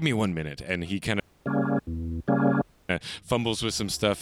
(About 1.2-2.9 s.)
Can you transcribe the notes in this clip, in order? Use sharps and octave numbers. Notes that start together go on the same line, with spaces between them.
C#3 G3 A#3 C#4
E2
C#3 G3 A#3 C#4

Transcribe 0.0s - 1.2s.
me one minute." And he kind